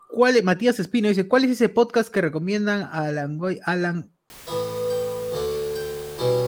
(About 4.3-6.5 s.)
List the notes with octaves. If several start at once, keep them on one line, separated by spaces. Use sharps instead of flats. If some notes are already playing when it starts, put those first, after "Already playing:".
A2 E3 B3 E5
G5
D2 D3 A3 D4
G5
B2 G3 C#4 E4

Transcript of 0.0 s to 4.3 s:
¿Cuál es- Matías Espino dice, ¿cuál es ese podcast que recomiendan a Alan Goy- Alan